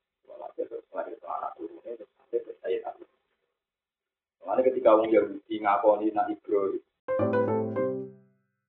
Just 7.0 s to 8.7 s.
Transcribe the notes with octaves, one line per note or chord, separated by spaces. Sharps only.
C5
A2 G3 C4 D5
B4
A2 G3 C4 A4
C3 G3 C5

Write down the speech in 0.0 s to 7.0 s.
Walhasil anak turunnya, terus sampai. Karena ketika orang Yahudi ngakoni Nabi Ibrahim,